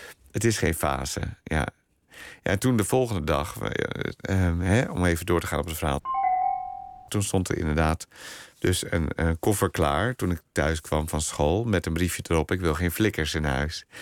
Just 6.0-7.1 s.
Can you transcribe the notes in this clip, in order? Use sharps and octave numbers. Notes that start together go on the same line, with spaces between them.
C6
G5
F#5
F5
G5